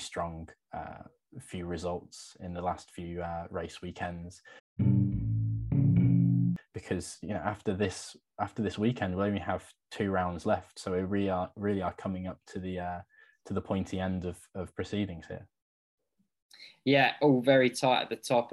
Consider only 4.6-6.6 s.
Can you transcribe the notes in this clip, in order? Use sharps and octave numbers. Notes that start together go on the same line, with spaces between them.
G2 B2 G3 D4
A1
A2 C#3 F3
B2 F3 C#4